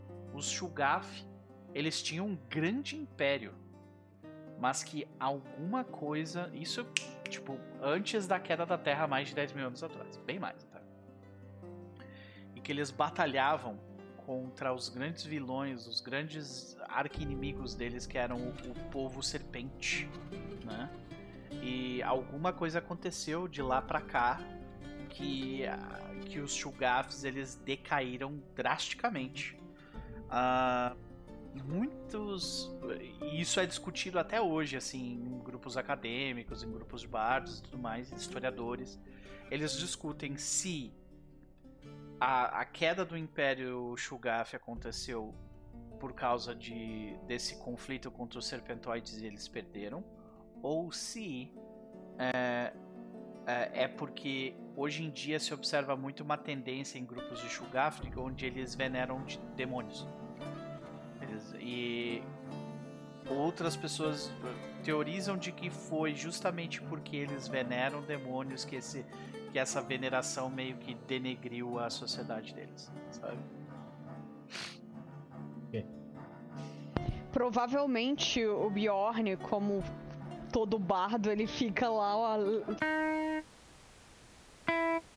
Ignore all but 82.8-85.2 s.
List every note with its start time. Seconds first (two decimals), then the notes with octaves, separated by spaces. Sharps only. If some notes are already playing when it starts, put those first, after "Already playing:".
82.82 D#4
84.68 E4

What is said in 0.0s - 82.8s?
os Shugaf eles tinham um grande império, mas que alguma coisa, isso tipo antes da queda da Terra, mais de 10 mil anos atrás, bem mais até, e que eles batalhavam contra os grandes vilões, os grandes arqui-inimigos deles, que eram o, o povo serpente, né? E alguma coisa aconteceu de lá pra cá que, que os Shugafs eles decaíram drasticamente. Ah, muitos. E isso é discutido até hoje, assim, em grupos acadêmicos, em grupos de bardos e tudo mais, historiadores. Eles discutem se a, a queda do Império Shugaf aconteceu por causa de, desse conflito contra os serpentoides e eles perderam, ou se é, é, é porque hoje em dia se observa muito uma tendência em grupos de Shugafni onde eles veneram de demônios. Eles- e outras pessoas eh, teorizam de que foi justamente porque eles veneram demônios que, esse, que essa veneração meio que denegriu a sociedade deles, sabe? Provavelmente o Bjorn, como todo bardo, ele fica lá ó,